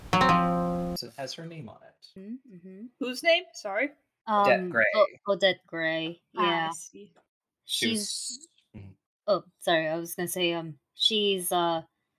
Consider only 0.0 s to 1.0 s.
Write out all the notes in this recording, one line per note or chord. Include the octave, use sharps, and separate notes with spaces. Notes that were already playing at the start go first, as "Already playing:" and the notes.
F#3
C4
F3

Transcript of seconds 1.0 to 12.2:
It has her name on it. Mm-hmm. Whose name? Sorry. Odette Um, Grey. O- Odette Gray. Ah, Yeah, I see. She's. was- Mhm. Oh, sorry. I was gonna say. Um, she's uh,